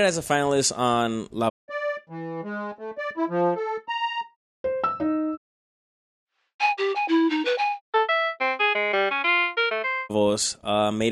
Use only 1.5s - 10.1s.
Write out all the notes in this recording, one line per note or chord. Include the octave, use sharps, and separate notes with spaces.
D5
E3
G#3
A3
D5
E4
F3
A4
A#5
C5
E6
D#4
G#5
G4
G#5
E4
D#4
B4
G#5
A4
E5
C4
G#4
G#3
G3
C#4
F4
A#4
A3
C5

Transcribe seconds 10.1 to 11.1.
Voz. Uh, made